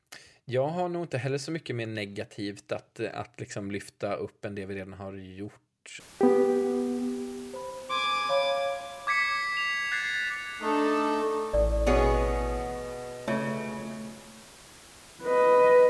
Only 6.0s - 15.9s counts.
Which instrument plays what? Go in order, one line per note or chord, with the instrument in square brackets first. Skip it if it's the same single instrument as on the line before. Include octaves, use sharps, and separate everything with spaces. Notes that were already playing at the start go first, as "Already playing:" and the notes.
[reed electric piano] B3 G4
[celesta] C5 B5
[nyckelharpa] G#5 D6 [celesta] C6
[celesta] C#5 F5 B5
[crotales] D6 G#6 B6 C#7
F7
F#6 G#6 A6 C7
[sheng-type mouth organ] A3 D#4 [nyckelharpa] D4 A4
[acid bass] A1 [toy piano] D5
[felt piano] B2 [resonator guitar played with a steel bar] B3 G#4 C#5
[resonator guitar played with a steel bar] C#3 [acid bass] A3 [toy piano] F4 C#5 E5
[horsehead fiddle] B4 D#5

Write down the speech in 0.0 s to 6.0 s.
jag har nog inte heller så mycket mer negativt att, att liksom lyfta upp än det vi redan har gjort.